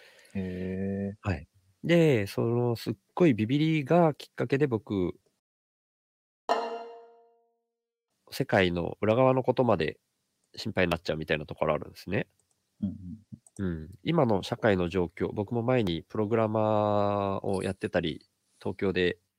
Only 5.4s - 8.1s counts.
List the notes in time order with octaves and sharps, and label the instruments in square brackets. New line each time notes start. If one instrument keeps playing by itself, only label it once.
[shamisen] A#3 F5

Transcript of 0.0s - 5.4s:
へえ。で、そのすっごいビビりがきっかけで僕、